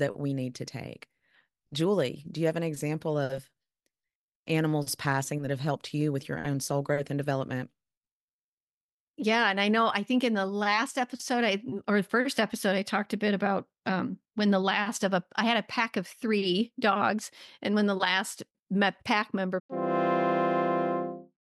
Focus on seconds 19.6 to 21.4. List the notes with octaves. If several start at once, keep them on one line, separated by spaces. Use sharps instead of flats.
E3 G3 C4 F4